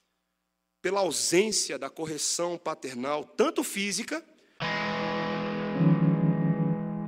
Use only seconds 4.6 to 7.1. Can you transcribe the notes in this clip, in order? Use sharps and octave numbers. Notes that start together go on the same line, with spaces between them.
E3 G#3
D#3 F3 C#4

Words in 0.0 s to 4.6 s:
Pela ausência da correção paternal, tanto física,